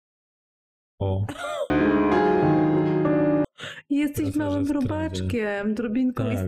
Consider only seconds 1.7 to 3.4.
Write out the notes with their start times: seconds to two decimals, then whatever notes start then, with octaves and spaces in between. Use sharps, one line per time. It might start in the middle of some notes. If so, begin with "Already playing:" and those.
Already playing: D2 D#4 F#4
1.80 G#3
2.11 F#3 F4 G#4
2.42 D#3
2.73 F#3
3.05 D4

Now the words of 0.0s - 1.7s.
O.